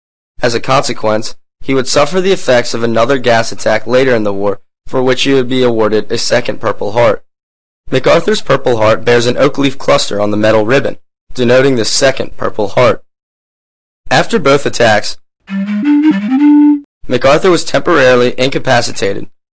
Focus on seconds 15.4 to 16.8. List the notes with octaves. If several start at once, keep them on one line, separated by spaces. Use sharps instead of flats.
G3
G#3
D4
D#4
G3
G#3
C4
D4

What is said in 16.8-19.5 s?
MacArthur was temporarily incapacitated,